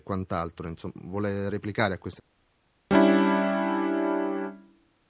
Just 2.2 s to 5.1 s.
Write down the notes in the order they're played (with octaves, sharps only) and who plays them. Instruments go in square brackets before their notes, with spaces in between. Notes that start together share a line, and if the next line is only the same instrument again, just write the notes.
[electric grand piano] G3 C#4 D4 E4